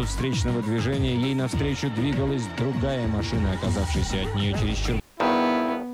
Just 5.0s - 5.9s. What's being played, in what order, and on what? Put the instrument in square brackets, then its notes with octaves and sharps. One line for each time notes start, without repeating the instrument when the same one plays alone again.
[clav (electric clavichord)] G#1 G2 D#3 [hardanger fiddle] B3 [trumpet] E4